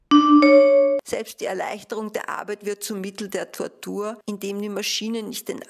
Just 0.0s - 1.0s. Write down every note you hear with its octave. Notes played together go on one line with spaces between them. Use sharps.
D4
C#5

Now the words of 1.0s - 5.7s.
Selbst die Erleichterung der Arbeit wird zum Mittel der Tortur, indem die Maschine nicht den